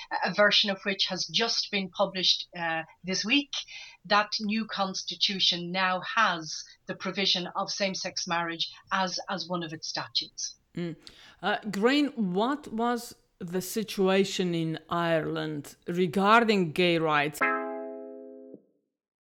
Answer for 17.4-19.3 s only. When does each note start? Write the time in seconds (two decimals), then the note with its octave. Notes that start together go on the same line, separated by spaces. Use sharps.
17.41 C4 E4 G#4 C5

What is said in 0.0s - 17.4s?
a version of which has just been published uh, this week, that new constitution now has the provision of same-sex marriage as as one of its statutes. Mm. Uh, Grainne, what was the situation in Ireland regarding gay rights?